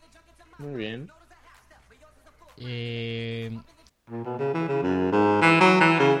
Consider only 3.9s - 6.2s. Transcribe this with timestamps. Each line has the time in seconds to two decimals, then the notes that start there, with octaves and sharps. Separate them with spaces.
4.10 A#2
4.24 B2
4.39 C#3
4.54 E3
4.68 C#3
4.82 F#2
5.12 G#2
5.41 E3
5.60 F#3
5.80 E3
5.99 C#3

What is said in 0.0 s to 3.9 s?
Muy bien. Eh,